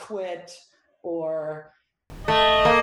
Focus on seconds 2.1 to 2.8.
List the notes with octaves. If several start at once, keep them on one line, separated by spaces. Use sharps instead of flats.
A3 D#5
A#3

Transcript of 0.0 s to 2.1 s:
quit or